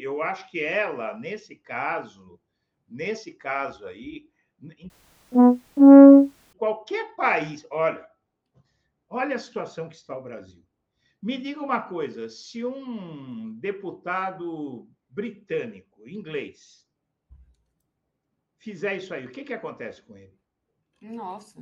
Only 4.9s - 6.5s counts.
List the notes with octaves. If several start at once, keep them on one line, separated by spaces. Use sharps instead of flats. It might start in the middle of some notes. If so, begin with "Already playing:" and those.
B3
C#4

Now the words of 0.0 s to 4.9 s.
Eu acho que ela, nesse caso, nesse caso aí, em